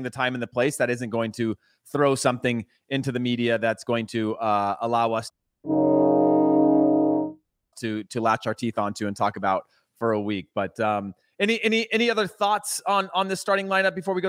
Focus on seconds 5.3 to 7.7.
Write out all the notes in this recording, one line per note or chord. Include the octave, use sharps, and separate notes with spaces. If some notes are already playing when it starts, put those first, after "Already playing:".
F#2 C#3 D#4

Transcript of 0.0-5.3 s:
the time and the place. That isn't going to throw something into the media that's going to uh, allow us